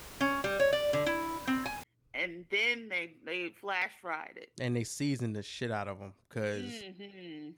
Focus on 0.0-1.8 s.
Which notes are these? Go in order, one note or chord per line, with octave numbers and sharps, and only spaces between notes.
C#4
G3
C#5
D5
D3
E4
C4
G#5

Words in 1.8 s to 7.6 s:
and then they they flash fried it. And they seasoned the shit out of them because Mhm.